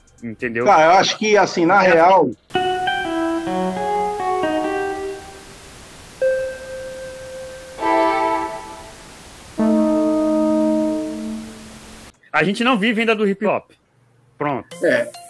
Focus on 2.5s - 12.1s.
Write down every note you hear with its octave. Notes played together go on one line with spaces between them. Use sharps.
F#4
G5
E4
F#3
G#4
F#4
D#4
G4
C5
E4 G4 A4
A3 D#4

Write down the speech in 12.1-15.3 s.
A gente não vive ainda do hip hop. Pronto. É.